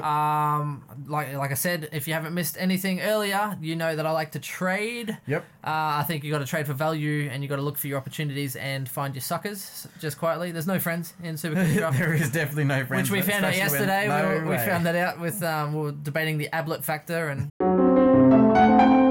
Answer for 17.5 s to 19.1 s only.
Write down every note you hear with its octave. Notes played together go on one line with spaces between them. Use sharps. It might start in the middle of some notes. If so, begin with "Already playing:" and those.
F#3
C4
C4
C3
A3 E5
A3
F#5
C4
G5
C4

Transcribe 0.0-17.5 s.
Um, like like I said, if you haven't missed anything earlier, you know that I like to trade. Yep. Uh, I think you got to trade for value, and you got to look for your opportunities and find your suckers. Just quietly, there's no friends in Supercoach draft. there is definitely no friends. Which we found out when- yesterday. No we, we found that out with um, we were debating the Ablett factor, and